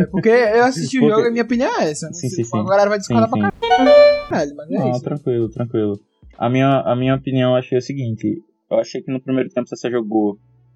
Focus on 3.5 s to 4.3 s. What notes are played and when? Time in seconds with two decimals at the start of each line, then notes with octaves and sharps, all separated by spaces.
3.62 A#4
3.70 F#5
3.78 C4
3.86 D5